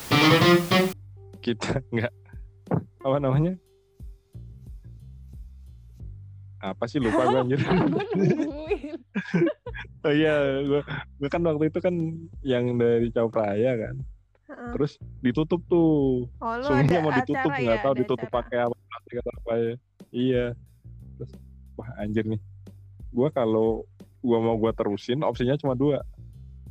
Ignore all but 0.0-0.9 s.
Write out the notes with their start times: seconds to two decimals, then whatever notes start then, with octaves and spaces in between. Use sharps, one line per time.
0.12 D3
0.21 D#3
0.30 E3
0.41 F3
0.72 F#3